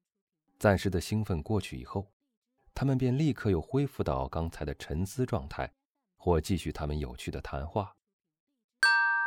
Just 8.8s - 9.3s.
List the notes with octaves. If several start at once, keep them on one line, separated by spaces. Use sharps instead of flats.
A#5 D6 G6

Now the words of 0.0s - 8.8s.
暂时的兴奋过去以后，他们便立刻又恢复到刚才的沉思状态，或继续他们有趣的谈话。